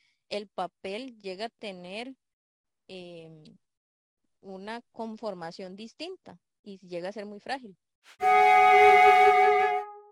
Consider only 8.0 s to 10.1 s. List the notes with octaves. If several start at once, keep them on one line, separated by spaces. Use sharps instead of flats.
G#4 F#5